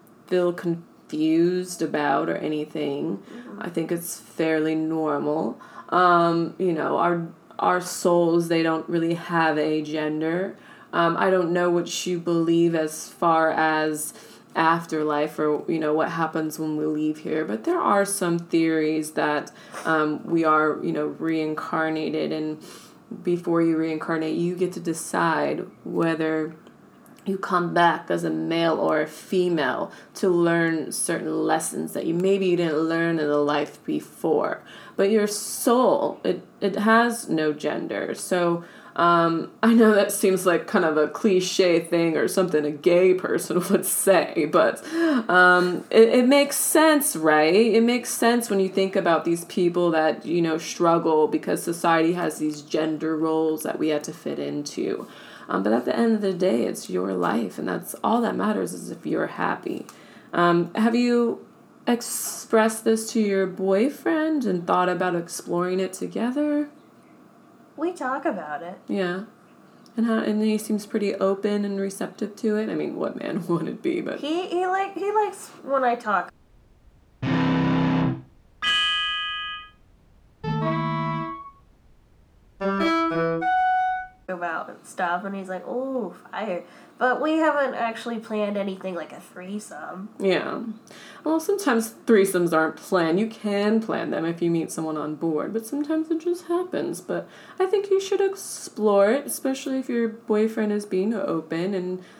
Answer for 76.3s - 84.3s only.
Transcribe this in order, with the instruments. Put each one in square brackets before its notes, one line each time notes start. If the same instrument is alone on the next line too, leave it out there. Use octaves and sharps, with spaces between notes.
[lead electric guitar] C3 E3
[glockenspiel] D#6 G#6 B6 D#7 F#7 G7
[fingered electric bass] D#3 A3 A#3 [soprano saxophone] A4
[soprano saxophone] E4 [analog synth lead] C#6
[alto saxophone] G3
E4
E3
F#5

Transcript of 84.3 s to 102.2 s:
about stuff, and he's like, "Oh, fire!" But we haven't actually planned anything like a threesome. yeah. Well, sometimes threesomes aren't planned. You can plan them if you meet someone on board, but sometimes it just happens. But I think you should explore it, especially if your boyfriend is being open and